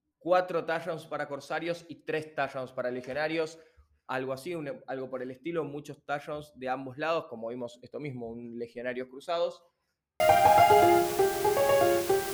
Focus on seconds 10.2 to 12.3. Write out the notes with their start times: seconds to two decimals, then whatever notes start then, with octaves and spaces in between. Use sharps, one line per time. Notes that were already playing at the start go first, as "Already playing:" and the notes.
Already playing: D#5 F5
10.29 G5
10.45 G#5
10.58 F5
10.70 G#4
10.82 F4
11.19 G4
11.44 G#4
11.57 C#5
11.69 C#5
11.81 F4
12.09 G4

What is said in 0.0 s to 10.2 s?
Cuatro touchdowns para Corsarios y tres touchdowns para Legionarios algo así, algo por el estilo, muchos touchdowns de ambos lados, como vimos esto mismo, un legionarios cruzados.